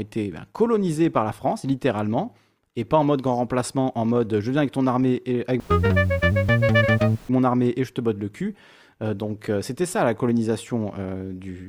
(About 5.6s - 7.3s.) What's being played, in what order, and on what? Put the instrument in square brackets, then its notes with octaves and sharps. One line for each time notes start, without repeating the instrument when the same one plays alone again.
[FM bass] F2 [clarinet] G#4
[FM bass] G2 [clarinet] A#4
[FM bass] F#2
[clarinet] D5
[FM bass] F2 [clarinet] C#5
[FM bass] F2 [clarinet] D5
[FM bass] G#2
[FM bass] G2 [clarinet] C#5
[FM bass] A#2 [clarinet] D5
[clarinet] C#5
[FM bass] A2
[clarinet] D5
C#5
[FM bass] A2 [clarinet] D5
[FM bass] A2 [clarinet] D#5